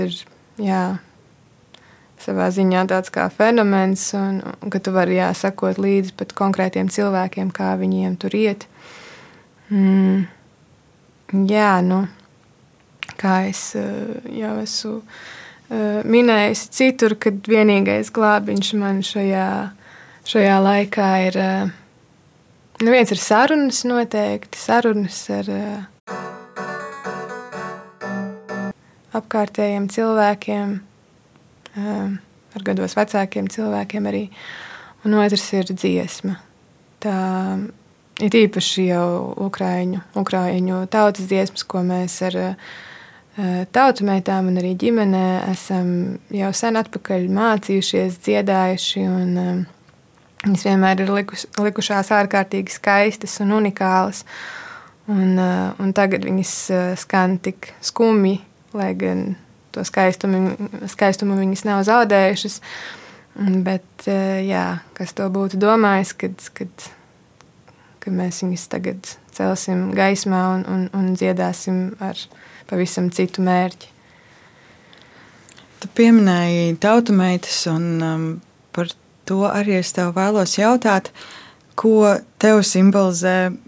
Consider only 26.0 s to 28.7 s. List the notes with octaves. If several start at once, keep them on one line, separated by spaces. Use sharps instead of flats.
D3 F#3 A3 B3
D3 F#3 A3 B3
D4
C#4
C#4
D3 F#3 A3 B3
B3
D3 F#3 A3 C#4
B2 G3 A4
B2 G3 A4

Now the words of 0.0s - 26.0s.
ir jā, savā ziņā tāds kā fenomens, un, un ka tu vari jā, sekot līdzi pat konkrētiem cilvēkiem, kā viņiem tur iet. Mm. Jā, nu, kā es eh, jau esmu eh, minējusi citur, kad vienīgais glābiņš man šajā, šajā laikā ir. Eh, nu, viens ir sarunas noteikti, sarunas ar